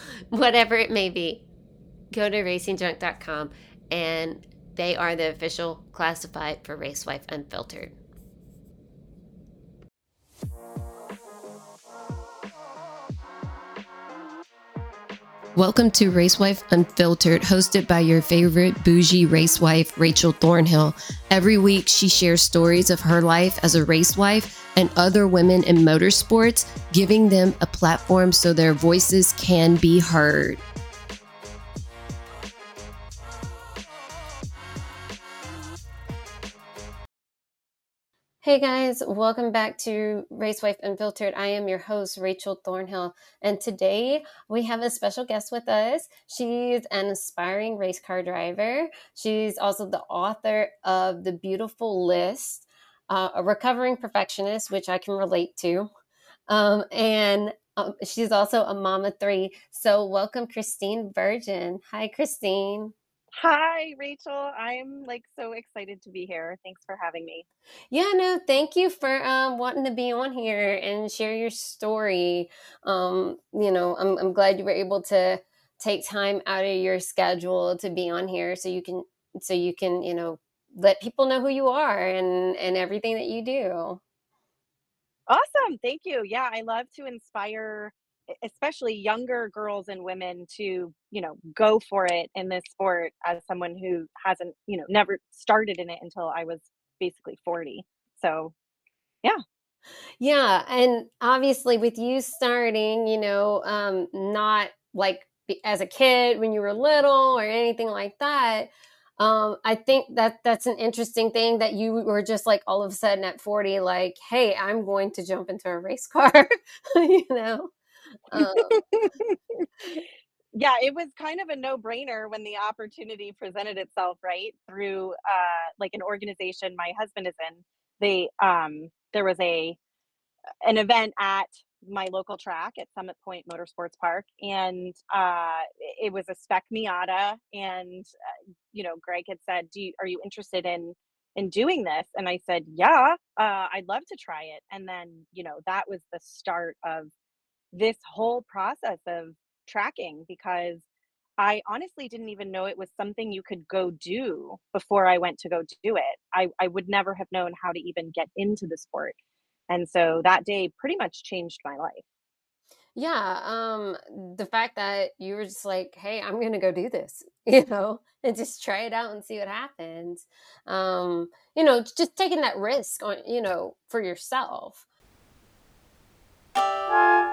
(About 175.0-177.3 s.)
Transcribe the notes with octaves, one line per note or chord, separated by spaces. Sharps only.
G4 D5 E5
F4 A4 G#5